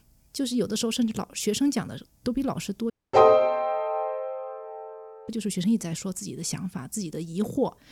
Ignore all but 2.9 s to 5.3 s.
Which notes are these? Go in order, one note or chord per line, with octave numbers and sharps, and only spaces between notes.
A4 C5 D#5 G5 C6 D#6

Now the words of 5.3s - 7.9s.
就是学生一直在说自己的想法、自己的疑惑，